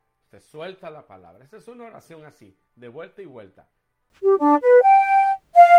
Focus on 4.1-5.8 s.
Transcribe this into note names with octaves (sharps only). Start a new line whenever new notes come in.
G4
D4
B4
G5
F5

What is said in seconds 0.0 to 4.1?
Usted suelta la palabra. Esa es una oración así, de vuelta y vuelta.